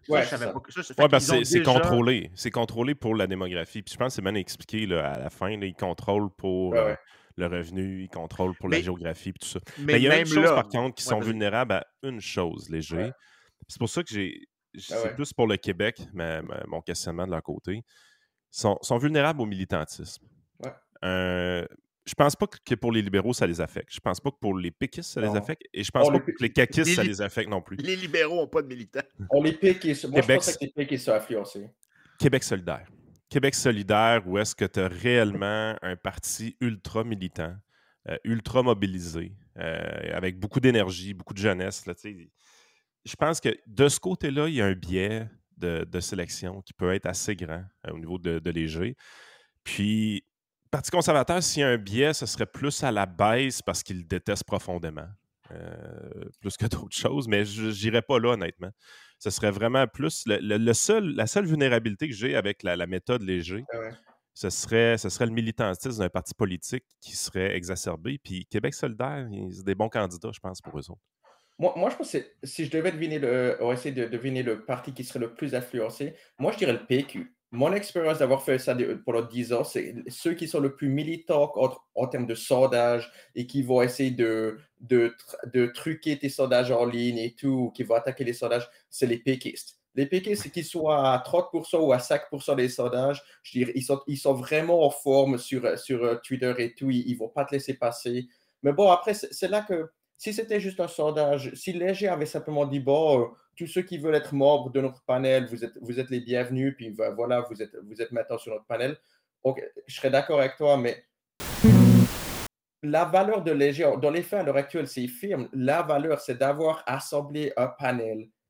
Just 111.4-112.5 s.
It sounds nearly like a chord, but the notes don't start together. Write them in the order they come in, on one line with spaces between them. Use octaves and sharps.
A3 A#2 F#3 B3